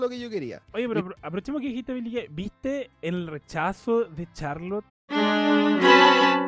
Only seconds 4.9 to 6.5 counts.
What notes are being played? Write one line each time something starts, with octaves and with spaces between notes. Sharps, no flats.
G#3 D4
F#3 C4 C#4 B4 A5 B5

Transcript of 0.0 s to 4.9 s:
lo que yo quería. Oye, pero apro- aprovechemos que dijiste Billy Kay. ¿Viste el rechazo de Charlotte,